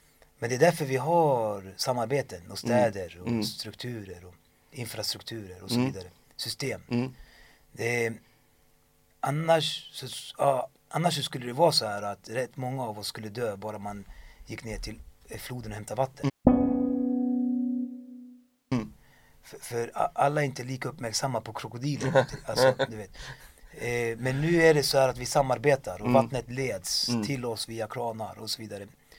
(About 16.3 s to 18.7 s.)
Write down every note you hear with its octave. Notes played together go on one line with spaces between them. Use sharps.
B3 C#4